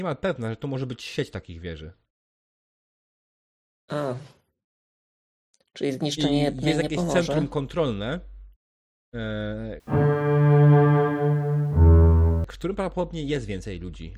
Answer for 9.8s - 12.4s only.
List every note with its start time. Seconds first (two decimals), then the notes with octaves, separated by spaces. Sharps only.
9.91 D3
11.70 E2